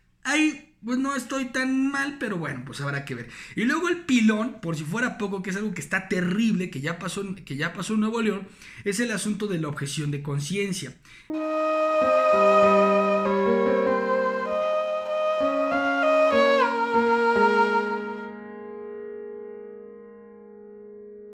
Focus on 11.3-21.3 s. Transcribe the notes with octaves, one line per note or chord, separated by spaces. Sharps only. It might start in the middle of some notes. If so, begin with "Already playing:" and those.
Already playing: D#4
D#5
C4
G3
G3
G3 C#5
A#3
C4
C4 C5
D#5
D#5
C#4
C#4 F5
D#5
A#3 C#5
A#4
A#3
G#3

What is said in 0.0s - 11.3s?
Ahí, pues no estoy tan mal, pero bueno, pues habrá que ver. Y luego el pilón, por si fuera poco, que es algo que está terrible, que ya pasó, que ya pasó en Nuevo León, es el asunto de la objeción de conciencia.